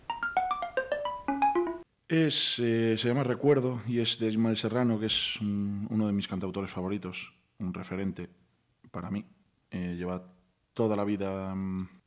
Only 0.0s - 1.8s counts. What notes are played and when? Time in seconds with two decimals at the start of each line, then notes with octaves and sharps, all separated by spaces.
0.10 A#5
0.23 F6
0.37 F#5
0.51 D6
0.62 F5
0.77 C5
0.92 D5
1.05 B5
1.28 C#4
1.42 G#5
1.55 F4
1.67 E4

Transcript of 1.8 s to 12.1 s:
Es, eh, se llama Recuerdo y es de Ismael Serrano, que es un- uno de mis cantautores favoritos, un referente para mí. Eh, lleva toda la vida, mm,